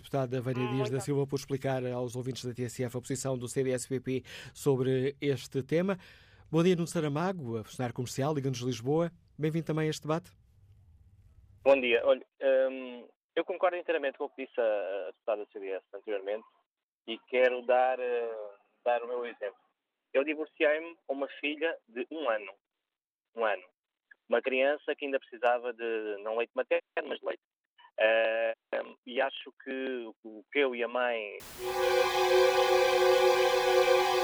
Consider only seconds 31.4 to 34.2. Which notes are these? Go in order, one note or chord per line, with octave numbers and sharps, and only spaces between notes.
F#4 B4 C5 G5 G#5 D6